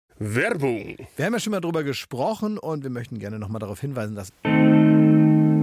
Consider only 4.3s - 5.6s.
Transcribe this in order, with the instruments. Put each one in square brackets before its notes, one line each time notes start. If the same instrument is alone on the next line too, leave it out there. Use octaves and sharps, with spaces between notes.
[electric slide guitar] D#3 A3 C4 D#4 A4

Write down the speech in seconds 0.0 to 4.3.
Werbung. Wir haben ja schon mal drüber gesprochen und wir möchten gerne nochmal darauf hinweisen, dass